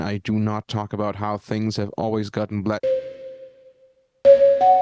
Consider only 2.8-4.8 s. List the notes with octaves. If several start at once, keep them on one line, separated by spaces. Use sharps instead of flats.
C5
C#5
F#5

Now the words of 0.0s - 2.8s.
I do not talk about how things have always gotten